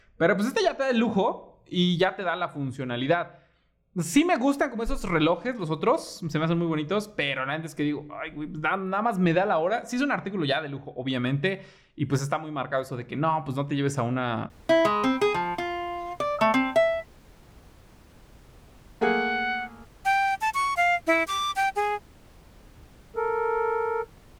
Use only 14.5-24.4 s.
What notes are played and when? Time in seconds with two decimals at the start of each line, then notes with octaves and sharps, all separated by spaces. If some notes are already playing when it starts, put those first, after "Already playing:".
14.69 E4
14.85 G#3
15.04 C4
15.21 G#4
15.34 F3
15.58 F4
16.20 D5
16.41 A3
16.54 C4
16.76 E5
19.01 A3 A#3 G#4 F#5
20.05 G5
20.41 A5
20.54 C#6
20.77 F5
21.07 E4
21.28 D6
21.56 G5
21.76 G#4
23.16 A4 A#4